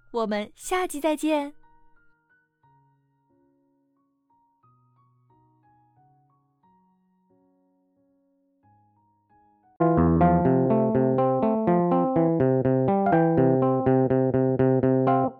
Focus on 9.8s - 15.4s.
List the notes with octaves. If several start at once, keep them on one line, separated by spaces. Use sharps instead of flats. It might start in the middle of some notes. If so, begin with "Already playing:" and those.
Already playing: E3 F4
E2
F3 F4
C3
A3
C3
C4
A3
F3
C4
E3
C3
C3
G3
F5
E3 G5
C3
C4
C3
C3
C3
C3
C3
C4 F5